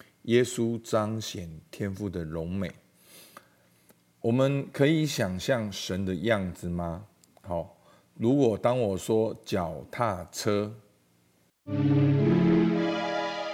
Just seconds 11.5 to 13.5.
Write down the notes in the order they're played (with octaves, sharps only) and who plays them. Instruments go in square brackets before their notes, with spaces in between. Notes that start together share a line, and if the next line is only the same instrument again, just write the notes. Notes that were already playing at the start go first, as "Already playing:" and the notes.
[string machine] G#2 C#3 D4
F3 A3 E4 G#4
D5 D#5 F5 G#5 B5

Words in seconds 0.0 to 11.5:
耶稣彰显天父的荣美。我们可以想象神的样子吗？好，如果当我说脚踏车，